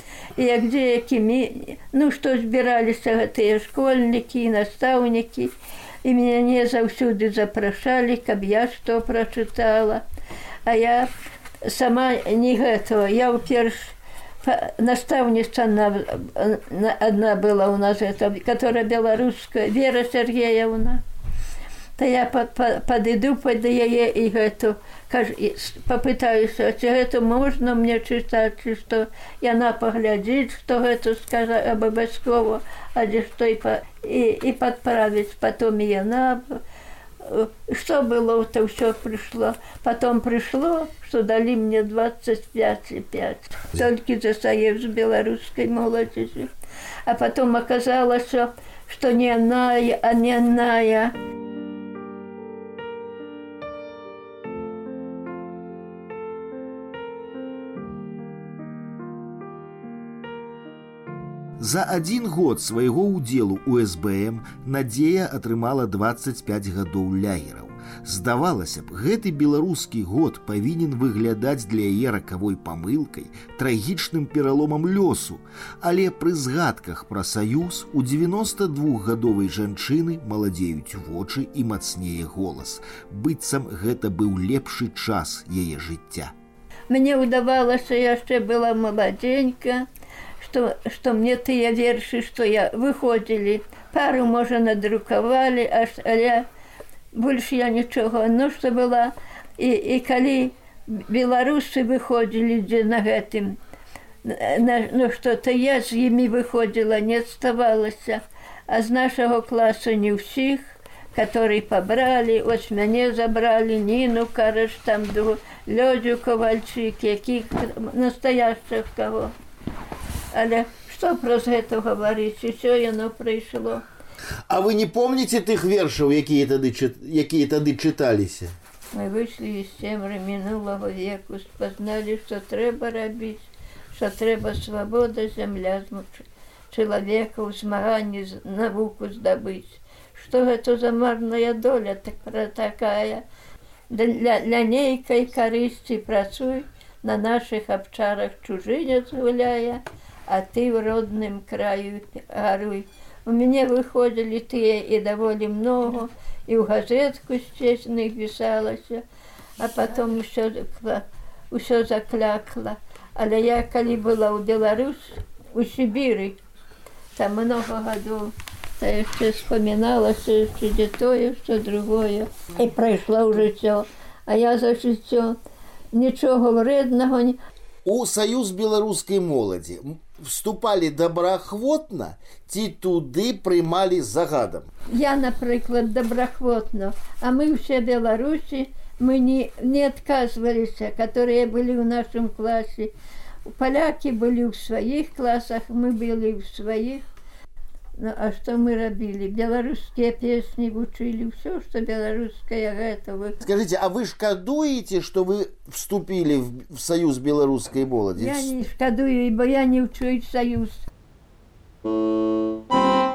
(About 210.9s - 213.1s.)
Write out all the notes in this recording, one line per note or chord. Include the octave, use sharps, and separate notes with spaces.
A2
D#1 C4 B5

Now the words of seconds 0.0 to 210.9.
І як деякімі ну што збіраліся гэтыя школьнікі і настаўнікі і мяне заўсюды запрашалі, каб я што прачытала. А я сама не гэтага я ўперш настаўніца адна была ў нас это, которая беларуская вера Сергеевна. Та я падыду пад яе і гэту попытаюся ці гэта можна мне чытаць ці што яна паглядзіць што гэта скажа абавязкова а дзе што і, па, і, і падправіць потом яна что было то ўсё прыйшло потом прыйшло что далі мне 25,5 толькі за саев з беларускай моладзі а потом аказалася что не ная а не ная а За адзін год свайго ўдзелу ў СБМ надзея атрымала 25 гадоў лягераў. Здавалася б, гэты беларускі год павінен выглядаць для яе ракавой памылкай, трагічным пераломам лёсу, але пры згадках пра саюз у 92гадовай жанчыны маладзеюць вочы і мацнее голас. быццам гэта быў лепшы час яе жыцця. Мне ўдавалася яшчэ была маладзенька, что, что мне тыя вершы, што я выходзілі, пару можа надрукавалі, аж але больш я нічога, ну што была і, і калі беларусы выходзілі дзе на гэтым на, ну что-то я з імі выходзіла не оставалася а з нашага класу не ўсіх который пабралі ось мяне забралі ніну караш там лёдзю кавальчык якіх настоящих кого але што праз гэта гаварыць? Усё яно прыйшло. А вы не помните тых вершаў якія тады якія тады чыталіся? Мы выйшлі з цемры мінулого веку спазналі што трэба рабіць што трэба свабода зямля змучыць чалавека ў змаганні навуку здабыць. Што гэта за марная доля так такая? Для, для нейкай карысці працуй на наших абчарах чужынец гуляе а ты в родным краю гаруй у мяне выходзілі тыя і даволі много і ў газетку сцесных пісалася а потом усё ўсё заклякла. Але я калі была ў Беларусь у Сібіры там много гадоў та яшчэ вспоміналася дзе тое што другое і прайшла ў жыццё а я за жыццё нічога вреднага не у саюз беларускай моладзі вступалі добраахвотна ці туды прымалі загадам я напрыклад добраахвотна а мы ўсе беларусі мы не не адказваліся которые былі ў нашым класе палякі былі ў сваіх класах мы былі ў сваіх Ну, а что мы рабілі беларускія песні вучылі ўсё что беларуская гэта вы скажите а вы шкадуеце что вы вступілі в союз беларускай моладзі я не шкадую бо я не ўчуюць союз.